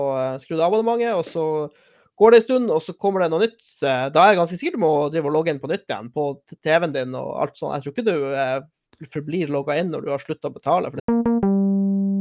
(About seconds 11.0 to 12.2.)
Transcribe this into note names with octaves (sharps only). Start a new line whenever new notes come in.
A#3
A#3
G3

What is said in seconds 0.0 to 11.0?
eh, skrur du av abonnementet, og så går det en stund, og så kommer det noe nytt. eh, Da er jeg ganske sikker du må drive og logge inn på nytt igjen på TV-en din og alt sånt. Jeg tror ikke du eh, forblir logga inn når du har slutta å betale for